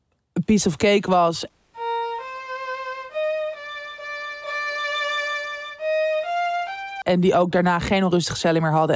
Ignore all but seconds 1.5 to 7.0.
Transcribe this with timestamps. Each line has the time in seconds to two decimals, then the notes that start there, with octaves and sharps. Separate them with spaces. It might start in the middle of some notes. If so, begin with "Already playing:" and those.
1.77 A#4
2.22 C5
3.11 D#5
3.55 D5
4.00 D5
4.46 D5
5.81 D#5
6.26 F5
6.71 G5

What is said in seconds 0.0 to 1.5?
een piece of cake was.